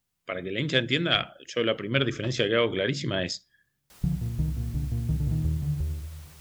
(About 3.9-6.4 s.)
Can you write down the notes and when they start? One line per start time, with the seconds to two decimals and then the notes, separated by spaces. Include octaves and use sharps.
4.03 C2 D3 F3
4.21 A#2
4.39 C2 D#3
4.57 A#2
4.74 C2 D3
4.92 A#2
5.09 C2 D#3
5.20 D3
5.27 A#2 D#3
5.44 D#2
5.62 D3
5.80 D#2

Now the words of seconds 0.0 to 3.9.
para que la hincha entienda, yo la primera diferencia que hago clarísima es